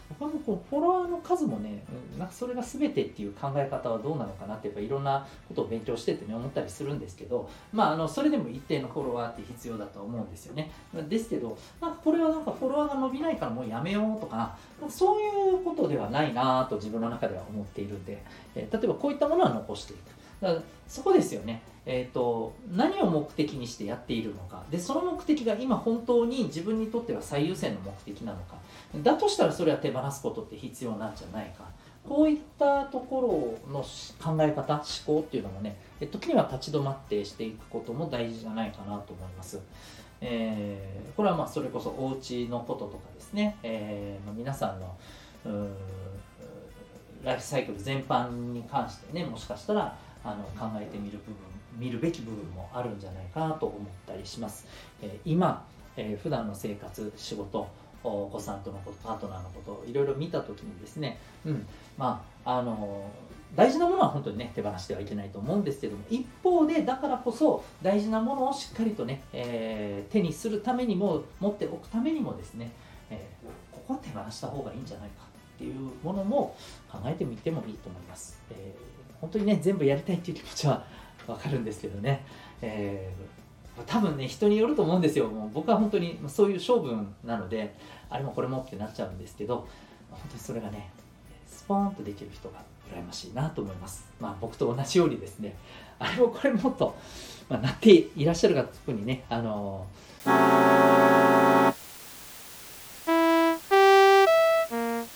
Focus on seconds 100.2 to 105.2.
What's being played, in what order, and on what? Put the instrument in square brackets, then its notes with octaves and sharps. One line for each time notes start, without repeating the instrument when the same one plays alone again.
[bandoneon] C3 F#3 A3 C#4
[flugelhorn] E4
G4
E5
A#3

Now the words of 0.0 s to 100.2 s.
僕もこうフォロワーの数もね、なんかそれが全てっていう考え方はどうなのかなってやっぱいろんなことを勉強しててね思ったりするんですけど、まあ、あのそれでも一定のフォロワーって必要だと思うんですよね。ですけど、なんかこれはなんかフォロワーが伸びないからもうやめようとか、そういうことではないなと自分の中では思っているんで、えー、例えばこういったものは残していく。だからそこですよね。えーと、何を目的にしてやっているのか。でその目的が今本当に自分にとっては最優先の目的なのか。だとしたらそれは手放すことって必要なんじゃないか。こういったところの考え方思考っていうのもね時には立ち止まってしていくことも大事じゃないかなと思います、えー、これはまあそれこそお家のこととかですね、えー、皆さんのライフサイクル全般に関してねもしかしたらあの考えてみる部分見るべき部分もあるんじゃないかなと思ったりします。え、今、え、普段の生活、仕事、お子さんとのこと、パートナーのこと、いろいろ見たときにですね、うん、まあ、あの大事なものは本当にね、手放してはいけないと思うんですけども、一方で、だからこそ、大事なものをしっかりとね、えー、手にするためにも、持っておくためにもですね、えー、ここは手放した方がいいんじゃないかっていうものも考えてみてもいいと思います。えー、本当にね、全部やりたいっていう気持ちはわかるんですけどね、えー、多分ね人によると思うんですよ。もう僕は本当にそういう勝負なのであれもこれもってなっちゃうんですけど本当にそれがねスポーンとできる人が羨ましいなと思います。まあ僕と同じようにですね。あれもこれもと、まあ、なっていらっしゃる方にねあの